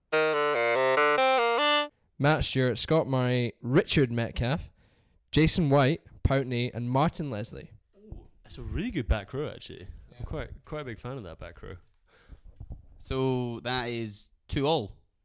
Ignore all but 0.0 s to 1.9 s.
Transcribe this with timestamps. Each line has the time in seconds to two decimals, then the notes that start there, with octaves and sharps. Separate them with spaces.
0.13 D#3
0.34 D3
0.55 A#2
0.75 C3
0.97 D3
1.17 C4
1.38 A#3
1.58 D4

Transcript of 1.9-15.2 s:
Matt Stewart, Scott Murray, Richard Metcalfe, Jason White, Pountney, and Martin Leslie. That's a really good back row, actually. I'm quite quite a big fan of that back row. So that is two all.